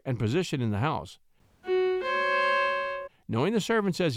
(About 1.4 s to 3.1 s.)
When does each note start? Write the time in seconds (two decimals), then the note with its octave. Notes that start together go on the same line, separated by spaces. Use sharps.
1.65 F#4
2.03 C5 C#5